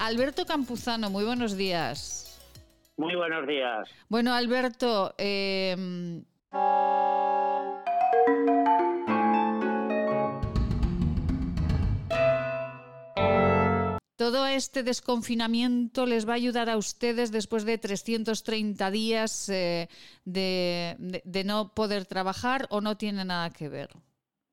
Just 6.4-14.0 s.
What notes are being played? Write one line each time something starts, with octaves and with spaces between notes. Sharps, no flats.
G3 C#4
F5
F#5
A#4
C#4
F5
A5
F4
A2 D4 E4 C5 G#5 C#6
A5
C#4 F#4
D#5
C#3 C#6
A2
A#1
A#1
F3
D#2
E2
C4
F3
D#2
F1
G#1
C3 B3 E5
F#1 G3 A#3 A4 E5